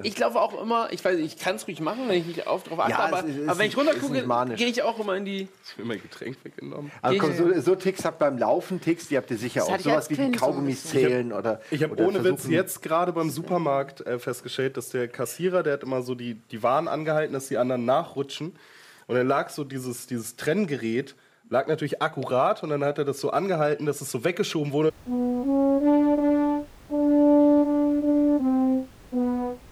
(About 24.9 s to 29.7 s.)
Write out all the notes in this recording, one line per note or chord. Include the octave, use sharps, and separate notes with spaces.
B3
C#4
D4
D4
D4
D4
D4
C4
B3